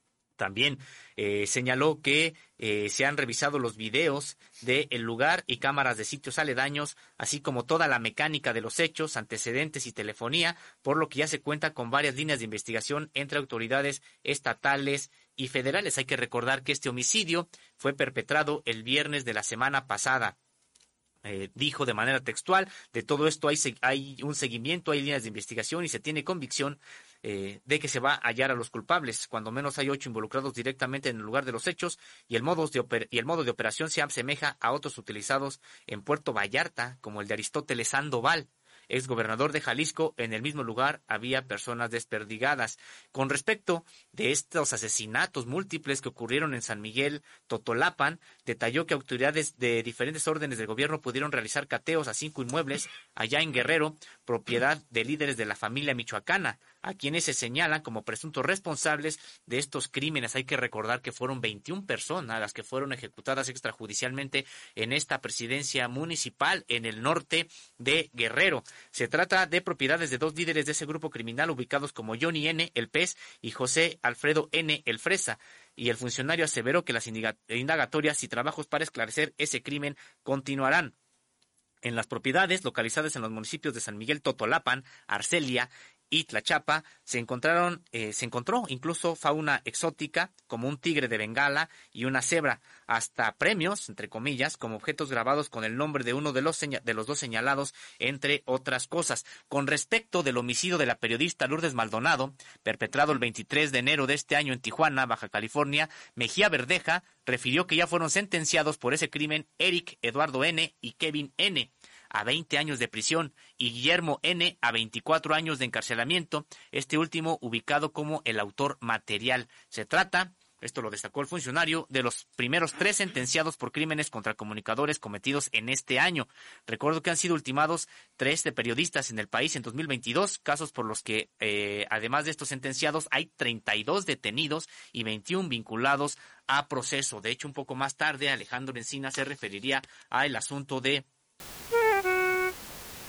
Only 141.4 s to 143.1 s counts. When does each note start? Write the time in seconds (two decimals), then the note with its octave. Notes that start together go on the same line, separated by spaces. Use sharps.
141.72 A#4
141.82 A4
141.92 G4
142.03 F#4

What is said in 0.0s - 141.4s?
también eh, señaló que eh, se han revisado los videos del lugar y cámaras de sitios aledaños, así como toda la mecánica de los hechos, antecedentes y telefonía, por lo que ya se cuenta con varias líneas de investigación entre autoridades estatales y federales. Hay que recordar que este homicidio fue perpetrado el viernes de la semana pasada. Eh, dijo de manera textual, de todo esto hay, hay un seguimiento, hay líneas de investigación y se tiene convicción eh, de que se va a hallar a los culpables. Cuando menos hay ocho involucrados directamente en el lugar de los hechos y el, modo de, y el modo de operación se asemeja a otros utilizados en Puerto Vallarta, como el de Aristóteles Sandoval ex gobernador de Jalisco, en el mismo lugar había personas desperdigadas. Con respecto de estos asesinatos múltiples que ocurrieron en San Miguel Totolapan, detalló que autoridades de diferentes órdenes del gobierno pudieron realizar cateos a cinco inmuebles allá en Guerrero, propiedad de líderes de la familia michoacana, a quienes se señalan como presuntos responsables de estos crímenes. Hay que recordar que fueron 21 personas las que fueron ejecutadas extrajudicialmente en esta presidencia municipal en el norte de Guerrero. Se trata de propiedades de dos líderes de ese grupo criminal ubicados como Johnny N., el pez, y José Alfredo N., el fresa. Y el funcionario aseveró que las indagatorias y trabajos para esclarecer ese crimen continuarán. En las propiedades localizadas en los municipios de San Miguel Totolapan, Arcelia y Tlachapa se encontraron, eh, se encontró incluso fauna exótica como un tigre de Bengala y una cebra, hasta premios, entre comillas, como objetos grabados con el nombre de uno de los, de los dos señalados, entre otras cosas. Con respecto del homicidio de la periodista Lourdes Maldonado, perpetrado el 23 de enero de este año en Tijuana, Baja California, Mejía Verdeja refirió que ya fueron sentenciados por ese crimen Eric Eduardo N. y Kevin N a 20 años de prisión y Guillermo N. a 24 años de encarcelamiento, este último ubicado como el autor material. Se trata esto lo destacó el funcionario, de los primeros tres sentenciados por crímenes contra comunicadores cometidos en este año. Recuerdo que han sido ultimados tres de periodistas en el país en 2022, casos por los que, eh, además de estos sentenciados, hay 32 detenidos y 21 vinculados a proceso. De hecho, un poco más tarde, Alejandro Encina se referiría al asunto de